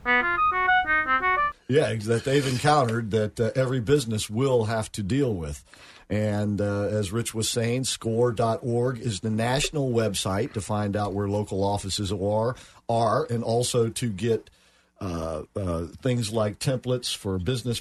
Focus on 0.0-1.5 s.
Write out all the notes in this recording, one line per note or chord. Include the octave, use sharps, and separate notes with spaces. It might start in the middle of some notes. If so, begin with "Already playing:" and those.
B3
F4
D#6
F#4
F#5
D#4
C4
F#4
D5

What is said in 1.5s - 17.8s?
Yeah, that they've encountered that uh, every business will have to deal with. And uh, as Rich was saying, score.org is the national website to find out where local offices are, are and also to get uh, uh, things like templates for business